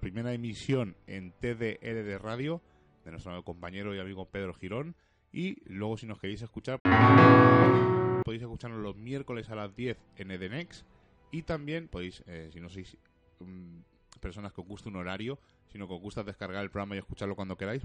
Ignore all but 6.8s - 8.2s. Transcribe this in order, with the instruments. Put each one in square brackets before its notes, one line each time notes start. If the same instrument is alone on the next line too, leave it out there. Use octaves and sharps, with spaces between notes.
[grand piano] F#2
A2
B2
C#3
E3
F#3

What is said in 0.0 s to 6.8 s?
primera emisión en TDR de Radio de nuestro compañero y amigo Pedro Girón. Y luego, si nos queréis escuchar,